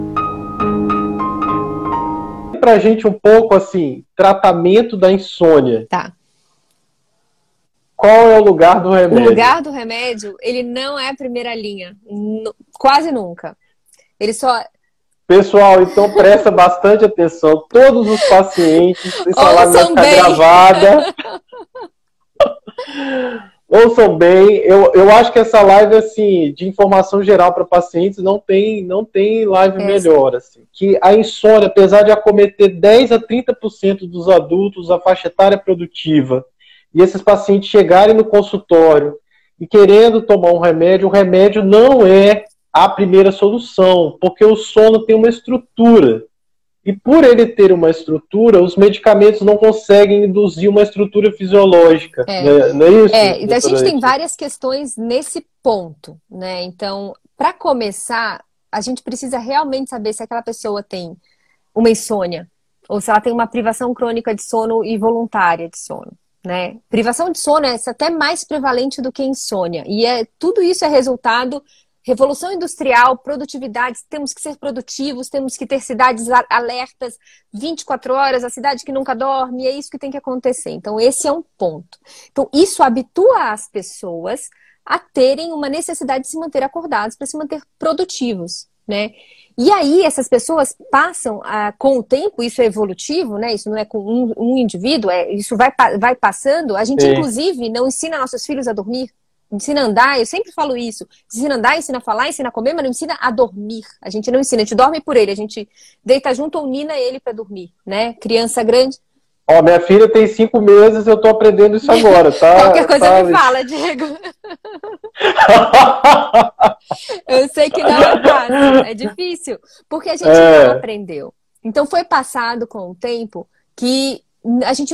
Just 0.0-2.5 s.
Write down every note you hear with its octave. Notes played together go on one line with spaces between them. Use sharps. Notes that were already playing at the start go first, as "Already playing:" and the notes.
Already playing: G#2 D#3 G#3
D#6
G#2 D#3 G#3 D#6
D#6
C6
D#6
G#2 D#3 G#3 C6
C6
A#5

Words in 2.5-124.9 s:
pra gente um pouco assim, tratamento da insônia. Tá. Qual é o lugar do remédio? O lugar do remédio, ele não é a primeira linha, quase nunca. Ele só Pessoal, então presta bastante atenção. Todos os pacientes, essa live vai ficar gravada. Ouçam bem, eu, eu acho que essa live assim de informação geral para pacientes não tem não tem live é melhor assim. Que a insônia, apesar de acometer 10 a 30% dos adultos a faixa etária produtiva, e esses pacientes chegarem no consultório e querendo tomar um remédio, o remédio não é a primeira solução, porque o sono tem uma estrutura. E por ele ter uma estrutura, os medicamentos não conseguem induzir uma estrutura fisiológica. É. Né? Não é isso? É, e a gente tem várias questões nesse ponto, né? Então, para começar, a gente precisa realmente saber se aquela pessoa tem uma insônia, ou se ela tem uma privação crônica de sono e voluntária de sono. Né? Privação de sono é até mais prevalente do que insônia. E é, tudo isso é resultado Revolução industrial, produtividade, temos que ser produtivos, temos que ter cidades alertas 24 horas, a cidade que nunca dorme, é isso que tem que acontecer. Então, esse é um ponto. Então, isso habitua as pessoas a terem uma necessidade de se manter acordados para se manter produtivos, né? E aí, essas pessoas passam ah, com o tempo, isso é evolutivo, né? Isso não é com um, um indivíduo, é, isso vai, vai passando. A gente, Sim. inclusive, não ensina nossos filhos a dormir ensina a andar, eu sempre falo isso. Ensina a andar, ensina a falar, ensina a comer, mas não ensina a dormir. A gente não ensina, a gente dorme por ele, a gente deita junto ou nina ele para dormir, né? Criança grande. Ó, minha filha tem cinco meses, eu tô aprendendo isso agora, tá? Qualquer coisa tá... me fala, Diego. eu sei que não é fácil, é difícil, porque a gente é... não aprendeu. Então foi passado com o tempo que a gente